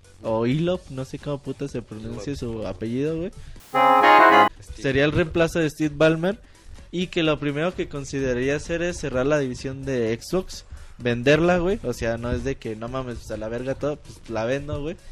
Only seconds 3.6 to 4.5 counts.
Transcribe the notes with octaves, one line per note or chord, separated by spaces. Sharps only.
C#3 C4 G#4
D#4 F4 G#4 C#5 D#5 G#5
E4 F#4 C5
G#2 C#4 F4 G#4 B5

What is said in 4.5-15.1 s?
Sería el reemplazo de Steve Ballmer. Y que lo primero que consideraría hacer es cerrar la división de Xbox. Venderla, güey. O sea, no es de que no mames, pues a la verga todo. Pues la vendo, güey.